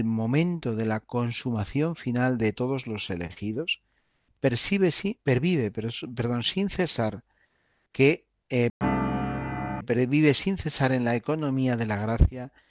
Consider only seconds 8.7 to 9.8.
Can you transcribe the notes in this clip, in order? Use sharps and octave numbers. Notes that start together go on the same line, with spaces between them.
C2 G#2 C3 F3 A3 D4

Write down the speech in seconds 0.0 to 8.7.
momento de la consumación final de todos los elegidos, percibe, pervive, perdón, sin cesar, que eh,